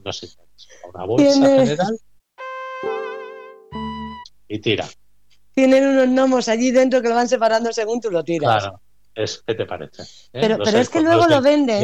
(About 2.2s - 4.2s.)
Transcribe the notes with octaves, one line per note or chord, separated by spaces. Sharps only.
C5
G4 A4
D2 A3 B5